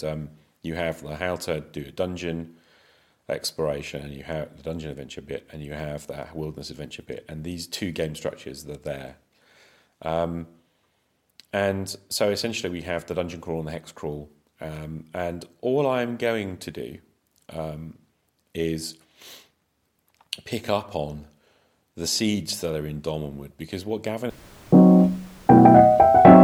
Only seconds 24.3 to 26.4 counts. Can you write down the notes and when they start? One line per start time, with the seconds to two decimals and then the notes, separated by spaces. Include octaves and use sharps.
24.72 F#3 C4 D#4
25.49 B2 F#3 A3 E4 G5
25.57 F#5
25.65 E5 G5
25.74 D#5 F#5
26.00 E5 G5
26.14 F#5
26.25 F#3 C4 D#4 E5 G5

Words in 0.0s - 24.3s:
um, you have the how to do a dungeon exploration, and you have the dungeon adventure bit, and you have the wilderness adventure bit, and these two game structures are there. Um, and so essentially, we have the dungeon crawl and the hex crawl. Um, and all I'm going to do um, is pick up on the seeds that are in Dolmenwood because what Gavin